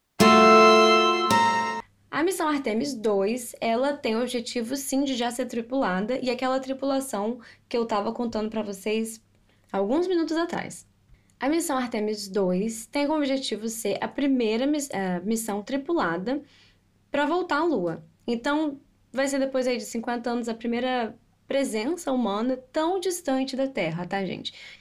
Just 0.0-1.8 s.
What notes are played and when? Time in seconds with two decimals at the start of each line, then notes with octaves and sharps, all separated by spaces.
0.20 A3 F4 F#4 C6 E6
1.30 C5 A#5